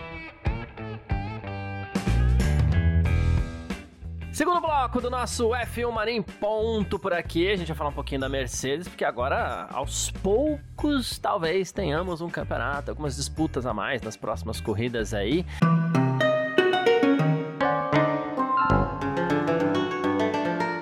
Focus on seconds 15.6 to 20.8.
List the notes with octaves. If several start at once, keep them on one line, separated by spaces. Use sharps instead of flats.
E3
C3
D#5
F#4
F#5
A#4
C#4
D#3
C#4 C5 D5 F#5
D3 D4 D#4
C4 C5
A5 E6 F6
G1 C#4
C#3
F3
D3
E3
G2
F#4
C#5
G2
A3
D4
F3
A#4